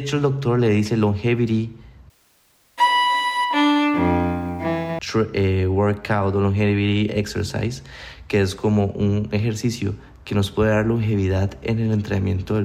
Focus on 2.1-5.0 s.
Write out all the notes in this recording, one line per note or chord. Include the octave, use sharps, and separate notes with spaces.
B5
D4
F2
E3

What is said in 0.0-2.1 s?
hecho, el doctor le dice longevity